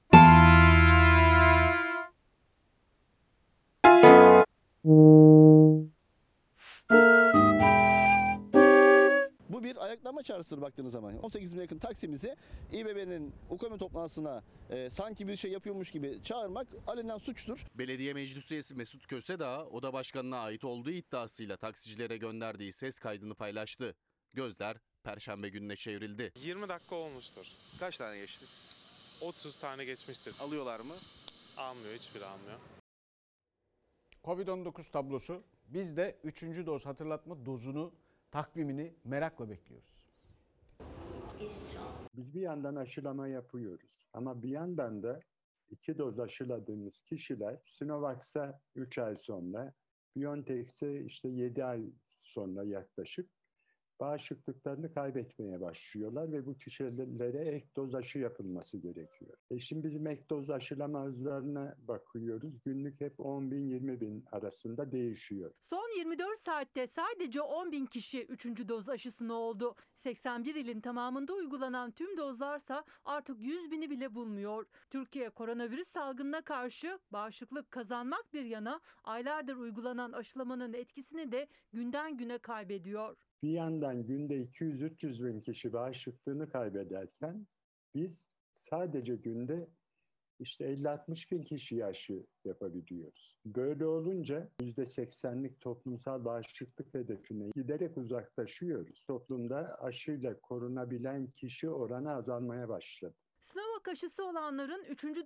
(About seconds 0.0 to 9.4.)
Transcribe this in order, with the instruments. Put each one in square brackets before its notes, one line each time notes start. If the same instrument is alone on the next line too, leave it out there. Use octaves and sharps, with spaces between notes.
[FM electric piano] E2 [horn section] E4 F4 [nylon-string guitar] A5
[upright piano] F4 E5 G#5
[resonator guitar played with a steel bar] F#2 B3 [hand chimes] A4 D#5
[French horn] D#3
[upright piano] A#3 A4 A#4 [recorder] E5 [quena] F6
[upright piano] G#1 D#2 [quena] D#6
[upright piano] E1 B5 [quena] G5
[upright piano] C4 D#4 [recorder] G4 [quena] C#5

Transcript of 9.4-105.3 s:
Bu bir ayaklama çağrısıdır baktığınız zaman. 18 bin yakın taksimizi İBB'nin UKM toplantısına e, sanki bir şey yapıyormuş gibi çağırmak alenen suçtur. Belediye Meclis Üyesi Mesut Kösedağ, oda başkanına ait olduğu iddiasıyla taksicilere gönderdiği ses kaydını paylaştı. Gözler Perşembe gününe çevrildi. 20 dakika olmuştur. Kaç tane geçti? 30 tane geçmiştir. Alıyorlar mı? Almıyor, hiçbiri almıyor. Covid-19 tablosu biz de 3. doz hatırlatma dozunu takvimini merakla bekliyoruz. Biz bir yandan aşılama yapıyoruz ama bir yandan da iki doz aşıladığımız kişiler Sinovax'a 3 ay sonra, BioNTech'e işte 7 ay sonra yaklaşık bağışıklıklarını kaybetmeye başlıyorlar ve bu kişilere ek doz aşı yapılması gerekiyor. E şimdi bizim ek doz aşılama hızlarına bakıyoruz. Günlük hep 10 bin 20 bin arasında değişiyor. Son 24 saatte sadece 10 bin kişi 3. doz aşısını oldu. 81 ilin tamamında uygulanan tüm dozlarsa artık 100 bini bile bulmuyor. Türkiye koronavirüs salgınına karşı bağışıklık kazanmak bir yana aylardır uygulanan aşılamanın etkisini de günden güne kaybediyor. Bir yandan günde 200-300 bin kişi bağışıklığını kaybederken biz sadece günde işte 50-60 bin kişi aşı yapabiliyoruz. Böyle olunca %80'lik toplumsal bağışıklık hedefine giderek uzaklaşıyoruz. Toplumda aşıyla korunabilen kişi oranı azalmaya başladı. Sinovac aşısı olanların 3.